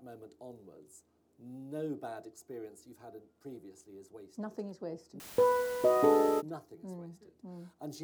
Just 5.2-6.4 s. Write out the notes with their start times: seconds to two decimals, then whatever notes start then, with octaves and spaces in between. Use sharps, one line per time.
5.38 B4
5.84 F#4 B4 D#5
6.03 D4 G#4 A4